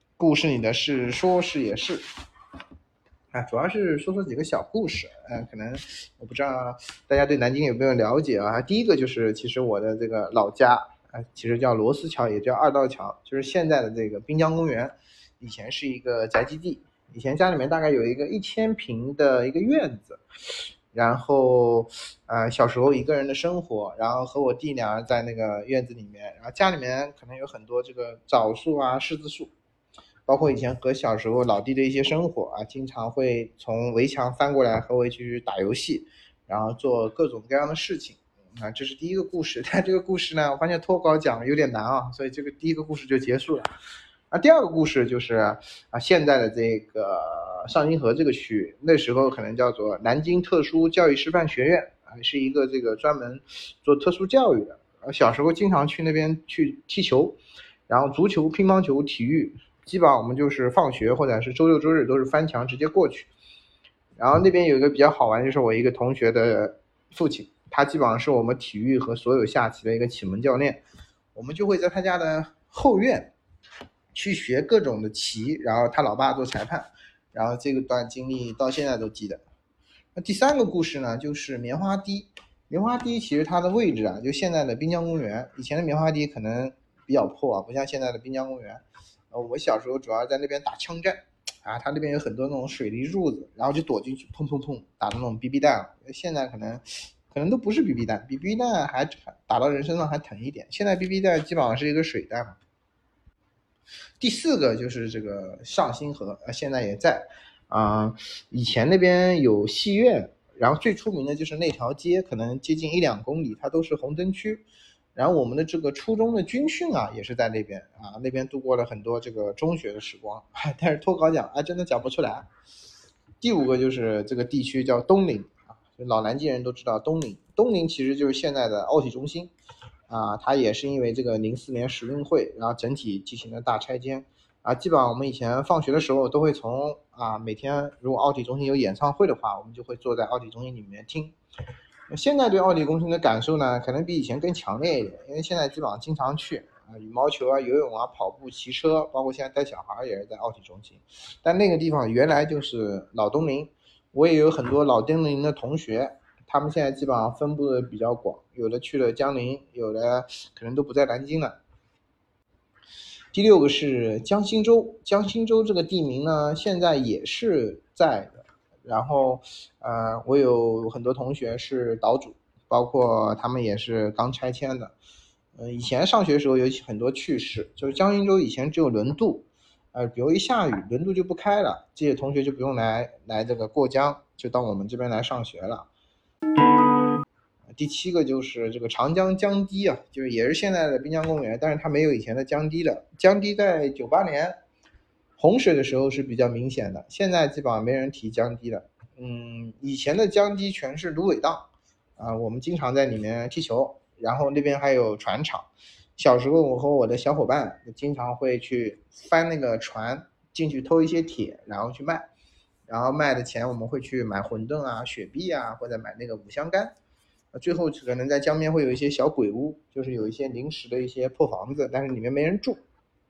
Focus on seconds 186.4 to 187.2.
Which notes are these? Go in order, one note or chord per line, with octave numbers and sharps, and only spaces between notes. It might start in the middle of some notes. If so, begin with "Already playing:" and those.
D#4
D3 B3 B5
D#6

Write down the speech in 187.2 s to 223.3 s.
第七个就是这个长江江堤啊，就是也是现在的滨江公园，但是它没有以前的江堤了。江堤在九八年洪水的时候是比较明显的，现在基本上没人提江堤了。嗯，以前的江堤全是芦苇荡啊，我们经常在里面踢球，然后那边还有船厂。小时候我和我的小伙伴经常会去翻那个船进去偷一些铁，然后去卖，然后卖的钱我们会去买馄饨啊、雪碧啊，或者买那个五香干。最后可能在江边会有一些小鬼屋，就是有一些临时的一些破房子，但是里面没人住。